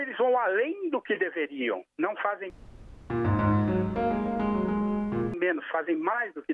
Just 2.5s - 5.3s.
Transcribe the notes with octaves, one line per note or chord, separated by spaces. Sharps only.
A#2
G#2
G#2
F#3
A#3
G#3
A#3
G#3
F#3
G#3
A#2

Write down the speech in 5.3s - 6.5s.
menos, fazem mais do que